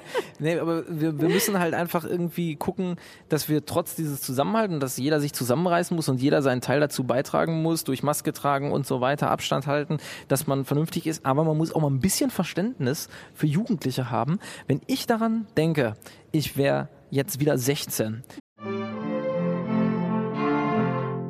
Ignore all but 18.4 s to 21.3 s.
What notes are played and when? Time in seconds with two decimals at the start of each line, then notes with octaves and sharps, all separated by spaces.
18.61 A2 G3 D5
18.96 D3 F3 A3 C5
19.31 C3 F3 A3
19.65 C3 F3 A3 A4
20.00 C3 A3
20.35 D3 A3 F4
20.70 C3 F3 A3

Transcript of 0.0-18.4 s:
nee, aber wir, wir müssen halt einfach irgendwie gucken, dass wir trotz dieses Zusammenhalten, dass jeder sich zusammenreißen muss und jeder seinen Teil dazu beitragen muss, durch Maske tragen und so weiter, Abstand halten, dass man vernünftig ist. Aber man muss auch mal ein bisschen Verständnis für Jugendliche haben. Wenn ich daran denke, ich wäre jetzt wieder 16.